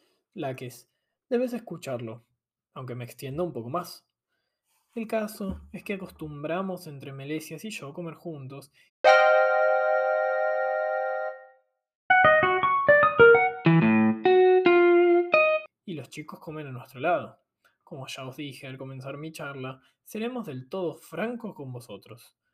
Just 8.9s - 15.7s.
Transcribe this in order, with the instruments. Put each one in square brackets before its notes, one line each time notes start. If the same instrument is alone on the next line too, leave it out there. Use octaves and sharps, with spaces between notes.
[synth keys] C5 D#5 F#5 G5 F6 A#6
[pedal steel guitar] F#5
D#5
F#4
C#6
D5
D#6
A#4
F#5
[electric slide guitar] E3
A2
F#4
F4
D#5